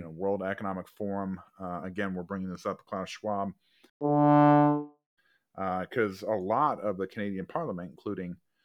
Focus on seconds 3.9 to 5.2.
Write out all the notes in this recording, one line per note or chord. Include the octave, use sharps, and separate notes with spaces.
D3